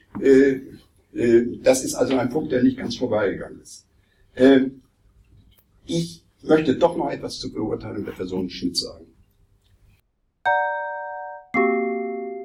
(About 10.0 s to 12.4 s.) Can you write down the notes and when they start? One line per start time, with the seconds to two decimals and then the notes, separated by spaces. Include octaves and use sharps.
10.45 D5 F#5 A#5 G6
11.54 A#3 C4 F#4 G4 F5 C7